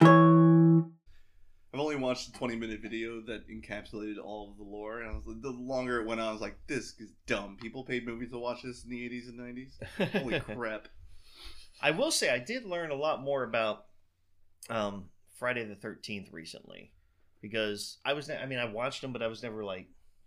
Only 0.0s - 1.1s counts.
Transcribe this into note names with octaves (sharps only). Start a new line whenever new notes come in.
E3 C#5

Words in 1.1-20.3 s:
I've only watched a twenty minute video that encapsulated all of the lore, and I was like, the longer it went on, I was like, this is dumb. People paid movies to watch this in the eighties and nineties. Holy crap! I will say I did learn a lot more about um, Friday the Thirteenth recently because I was I mean I watched them but I was never like